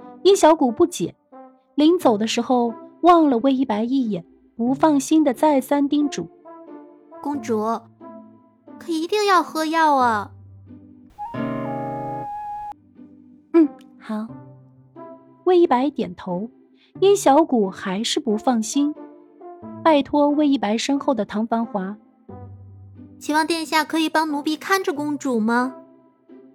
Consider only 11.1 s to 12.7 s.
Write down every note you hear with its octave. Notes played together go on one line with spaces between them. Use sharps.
G#5
A#5
C3 D#3 A#3 C#4 C6
G#5